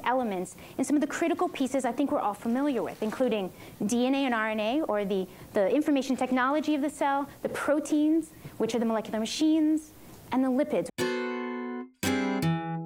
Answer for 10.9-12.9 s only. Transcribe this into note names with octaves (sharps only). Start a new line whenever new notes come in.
B3 F#4 A4 C5
G3 C4 D4 E4 G#4
E3